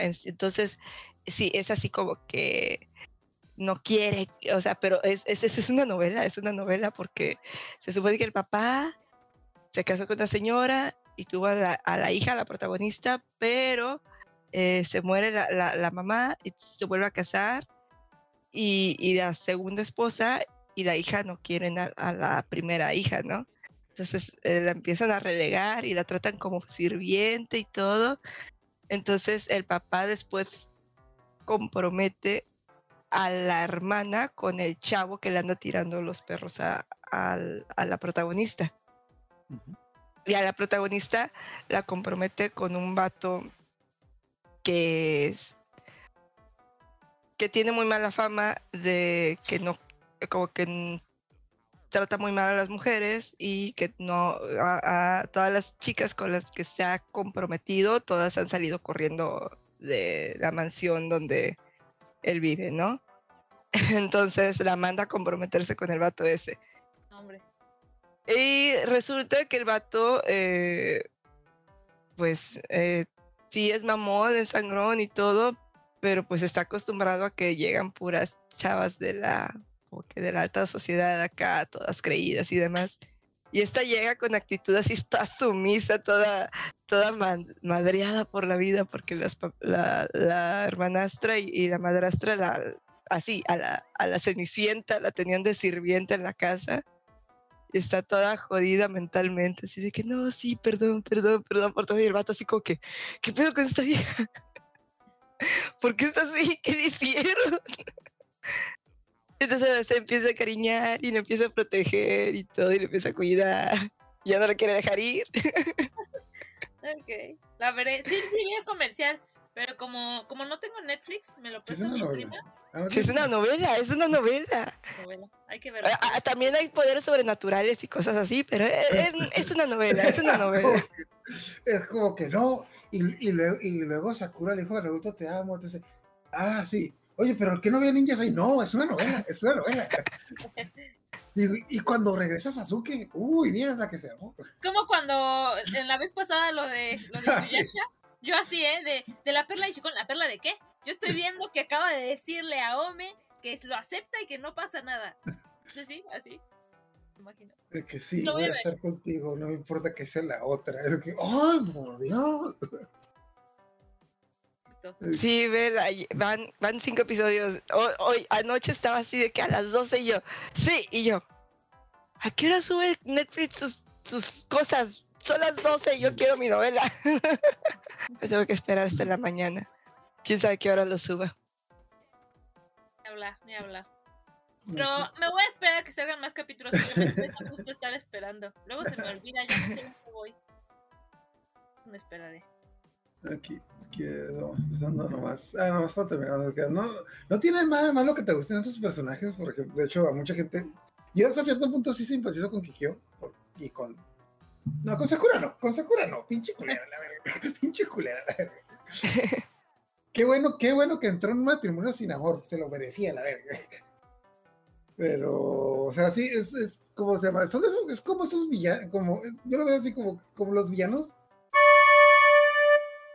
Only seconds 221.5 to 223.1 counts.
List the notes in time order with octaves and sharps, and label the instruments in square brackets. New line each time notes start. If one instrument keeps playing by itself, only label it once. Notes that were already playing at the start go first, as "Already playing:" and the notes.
[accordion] D5 [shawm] C#6